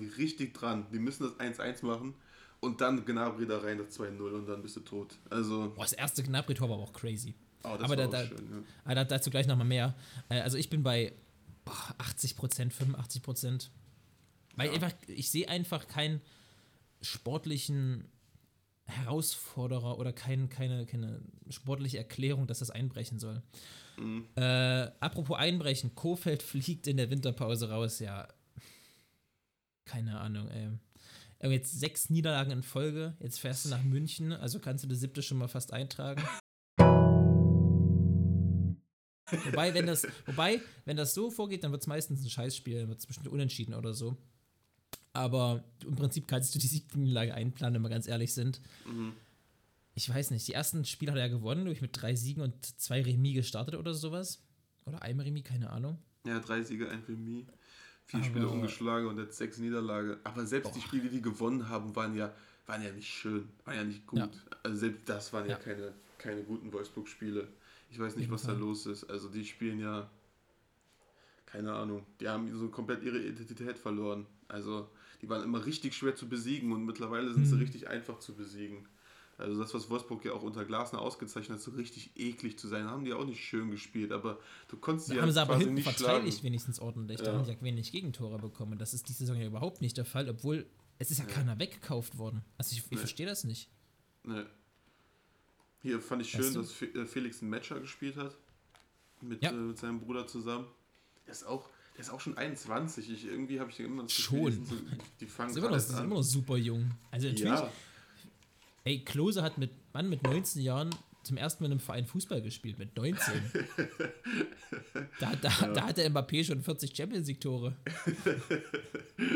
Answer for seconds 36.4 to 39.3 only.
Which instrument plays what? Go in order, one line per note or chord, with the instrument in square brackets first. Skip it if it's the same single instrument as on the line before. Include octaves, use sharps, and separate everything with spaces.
[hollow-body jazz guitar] F#2 B2 E3 F#3 B4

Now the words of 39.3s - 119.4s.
wobei, wenn das, wobei, wenn das so vorgeht, dann wird es meistens ein Scheißspiel, dann wird es bestimmt unentschieden oder so. Aber im Prinzip kannst du die siebte Niederlage einplanen, wenn wir ganz ehrlich sind. Ich weiß nicht, die ersten Spiele hat er gewonnen, ich, mit drei Siegen und zwei Remis gestartet oder sowas. Oder einem Remis, keine Ahnung. ja, drei Siege, ein Remis, vier Aber- Spiele ungeschlagen und jetzt sechs Niederlage. Aber selbst die Spiele, die die gewonnen haben, waren ja, waren ja nicht schön, waren ja nicht gut. Ja. Also selbst das waren ja, Ja. keine, keine guten Wolfsburg-Spiele. Ich weiß nicht, was da los ist. Also die spielen ja, keine Ahnung, die haben so komplett ihre Identität verloren. Also die waren immer richtig schwer zu besiegen und mittlerweile sind sie Mhm. richtig einfach zu besiegen. Also das, was Wolfsburg ja auch unter Glasner ausgezeichnet hat, so richtig eklig zu sein, haben die auch nicht schön gespielt, aber du konntest Da die haben sie aber hinten nicht verteidigt schlagen. wenigstens ordentlich. Da Ja. haben sie ja wenig Gegentore bekommen. Das ist diese Saison ja überhaupt nicht der Fall, obwohl es ist ja, keiner weggekauft worden. Also ich, ich Nee. verstehe das nicht. Nee. Hier fand ich Weißt schön, du? dass äh, Felix einen Matcher gespielt hat. Mit, Ja. äh, mit seinem Bruder zusammen. Der ist auch, der ist auch schon 21. Ich, irgendwie habe ich immer das Schon. die, die fangen Das ist immer noch, das ist an. immer noch super jung. Also natürlich, ja, ey, Klose hat mit Mann mit 19 Jahren zum ersten Mal in einem Verein Fußball gespielt, mit 19. da, da, da hat der Mbappé schon 40 Champions League Tore.